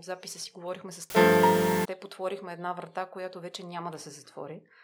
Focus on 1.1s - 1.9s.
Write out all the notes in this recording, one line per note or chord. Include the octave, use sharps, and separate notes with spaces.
G2 F3 A3
A#5